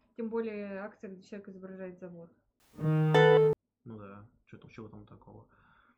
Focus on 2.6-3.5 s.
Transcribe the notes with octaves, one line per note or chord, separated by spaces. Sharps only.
D#3
A4 B4 F#5 A5